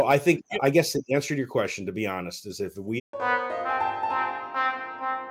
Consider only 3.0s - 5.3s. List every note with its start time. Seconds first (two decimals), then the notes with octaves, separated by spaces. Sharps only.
3.13 C#5
3.20 B3 A#4 C5
3.50 D#5 F5
3.65 C4 G#5
3.80 G5 A5
4.03 A5
4.10 C4 G#5 A#5
4.55 C4
5.00 C4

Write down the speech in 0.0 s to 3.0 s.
I think, I guess the answer to your question, to be honest, is if we